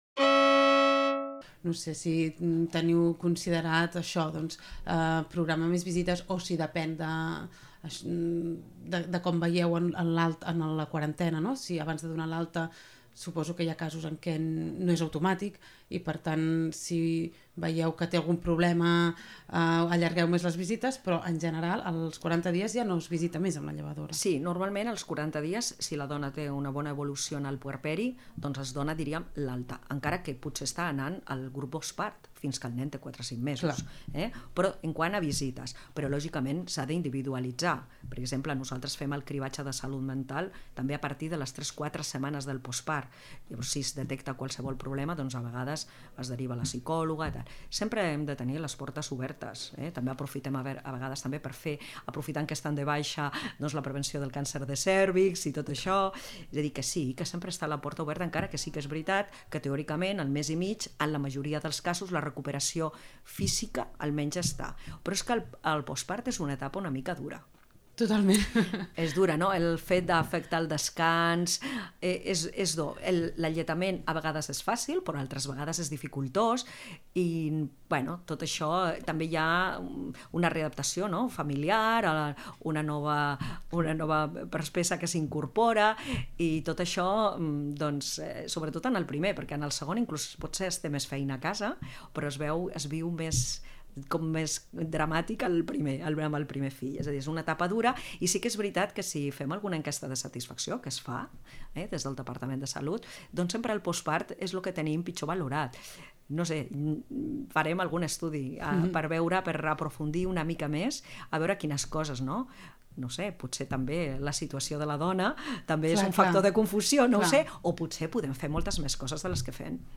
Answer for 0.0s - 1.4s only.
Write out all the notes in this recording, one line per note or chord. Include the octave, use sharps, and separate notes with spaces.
C#4 E5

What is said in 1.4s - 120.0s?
no sé si teniu considerat això, doncs, eh, programar més visites o si depèn de, de, de com veieu en, en, en la quarantena, no? si abans de donar l'alta suposo que hi ha casos en què no és automàtic i per tant si veieu que té algun problema eh, allargueu més les visites però en general als 40 dies ja no es visita més amb la llevadora. Sí, normalment als 40 dies si la dona té una bona evolució en el puerperi doncs es dona diríem l'alta, encara que potser està anant al grup postpart fins que el nen té 4 o 5 mesos. Eh? Però en quant a visites, però lògicament s'ha d'individualitzar. Per exemple, nosaltres fem el cribatge de salut mental també a partir de les 3-4 setmanes del postpart part. Llavors, si es detecta qualsevol problema, doncs a vegades es deriva a la psicòloga. Tal. Sempre hem de tenir les portes obertes. Eh? També aprofitem a, ver, a vegades també per fer, aprofitant que estan de baixa, doncs la prevenció del càncer de cèrvix i tot això. És a dir, que sí, que sempre està la porta oberta, encara que sí que és veritat que teòricament al mes i mig, en la majoria dels casos, la recuperació física almenys està. Però és que el, el postpart és una etapa una mica dura Totalment. És dura, no? El fet d'afectar el descans eh, és, és dur. L'alletament a vegades és fàcil, però altres vegades és dificultós i, bueno, tot això també hi ha una readaptació no? familiar, una nova, una nova perspesa que s'incorpora i tot això, mm, doncs, eh, sobretot en el primer, perquè en el segon inclús potser es té més feina a casa, però es veu, es viu més, com més dramàtic el primer, el, amb el primer fill. És a dir, és una etapa dura i sí que és veritat que si fem alguna enquesta de satisfacció, que es fa eh, des del Departament de Salut, doncs sempre el postpart és el que tenim pitjor valorat no sé, farem algun estudi a, mm -hmm. per veure, per aprofundir una mica més, a veure quines coses, no? no sé, potser també la situació de la dona també clar, és un clar. factor de confusió, no clar. ho sé, o potser podem fer moltes més coses de les que fem.